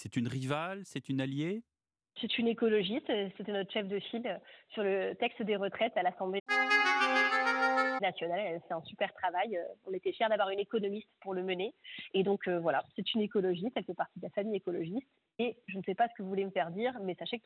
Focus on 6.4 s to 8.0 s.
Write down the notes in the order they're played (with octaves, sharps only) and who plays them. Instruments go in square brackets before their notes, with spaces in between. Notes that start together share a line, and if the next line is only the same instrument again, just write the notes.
[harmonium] C4 [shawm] G#4
[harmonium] C#4 [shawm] G#4
[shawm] F#4
[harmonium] C4 [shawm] G4
[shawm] G#4
[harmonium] C4 [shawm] A4
[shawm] A#4
A#4
A4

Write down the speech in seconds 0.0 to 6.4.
C'est une rivale? C'est une alliée? C'est une écologiste, c'était notre chef de file sur le texte des retraites à l'Assemblée